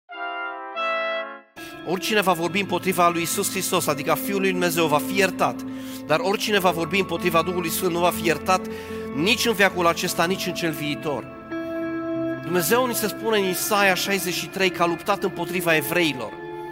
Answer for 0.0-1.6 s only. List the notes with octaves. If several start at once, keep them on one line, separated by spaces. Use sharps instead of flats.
C4 E4 G4 F5
A3 C#4 F4 E5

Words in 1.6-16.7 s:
Oricine va vorbi împotriva lui Isus Hristos, adică a Fiului lui Dumnezeu, va fi iertat. Dar oricine va vorbi împotriva Duhului Sfânt nu va fi iertat nici în veacul acesta, nici în cel viitor. Dumnezeu ni se spune în Isaia 63 că a luptat împotriva evreilor.